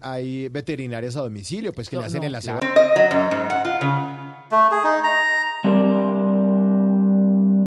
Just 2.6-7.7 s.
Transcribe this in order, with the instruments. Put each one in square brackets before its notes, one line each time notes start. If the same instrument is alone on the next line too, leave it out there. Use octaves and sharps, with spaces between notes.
[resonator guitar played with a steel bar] C4
D#5
F#3
F#2
G#2
F#5
F4
C#3
[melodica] A3
G#4
D#4
A#5
[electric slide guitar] G3 C4 D4 G4 A#4 D5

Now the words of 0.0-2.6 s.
hay veterinarias a domicilio, pues que No, le hacen no, el aseo claro.